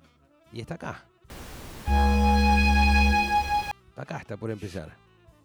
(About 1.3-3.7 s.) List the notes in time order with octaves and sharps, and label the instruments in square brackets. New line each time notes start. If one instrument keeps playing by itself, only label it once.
[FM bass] C#2 [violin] G#5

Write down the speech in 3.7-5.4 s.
Acá, está por empezar.